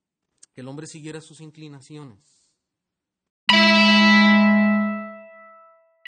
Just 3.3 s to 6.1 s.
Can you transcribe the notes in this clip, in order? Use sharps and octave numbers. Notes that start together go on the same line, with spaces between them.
G#3 E5 B5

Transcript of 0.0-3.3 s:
que el hombre siguiera sus inclinaciones